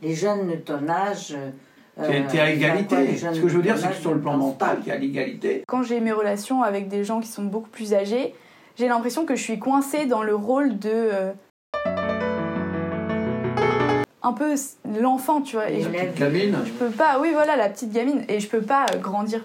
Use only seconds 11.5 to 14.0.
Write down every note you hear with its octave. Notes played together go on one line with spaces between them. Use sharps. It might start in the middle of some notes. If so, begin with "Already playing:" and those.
D5
F#2 E5
D5
A3
D5
A3 B4
E3
F#2
E3
A3
A3
B2
B2
G#4
B2 A4
G#4
B2 D4
G#4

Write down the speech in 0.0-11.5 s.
les jeunes de ton âge. Euh, T'es à égalité. Ce que je veux dire, c'est que sur le plan mental, tu es à l'égalité. quand j'ai mes relations avec des gens qui sont beaucoup plus âgés, j'ai l'impression que je suis coincée dans le rôle de euh,